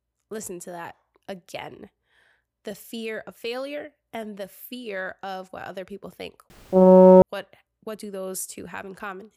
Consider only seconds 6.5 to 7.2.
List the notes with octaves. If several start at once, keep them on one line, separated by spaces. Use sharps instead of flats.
F#3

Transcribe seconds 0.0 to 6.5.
listen to that again. The fear of failure and the fear of what other people think.